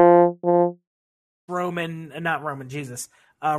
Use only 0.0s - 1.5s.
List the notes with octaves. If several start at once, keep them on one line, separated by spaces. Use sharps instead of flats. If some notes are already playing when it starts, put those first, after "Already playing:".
Already playing: F3
F3